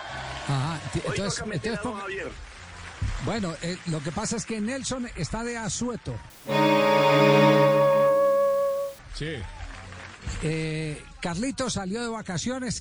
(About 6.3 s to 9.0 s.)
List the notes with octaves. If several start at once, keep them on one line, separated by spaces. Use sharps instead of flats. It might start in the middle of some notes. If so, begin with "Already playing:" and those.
D3 G#3 D#4 C#5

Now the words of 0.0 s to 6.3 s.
Ajá. ti- Hoy Entonces, toca meter a entonces, don Javier. Bueno, eh, lo que pasa es que Nelson está de asueto.